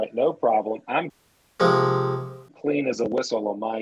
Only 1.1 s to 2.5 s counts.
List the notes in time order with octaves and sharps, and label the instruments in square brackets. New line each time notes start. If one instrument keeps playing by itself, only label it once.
[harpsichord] C3 F3 G#3 A#3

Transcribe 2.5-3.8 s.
clean as a whistle on my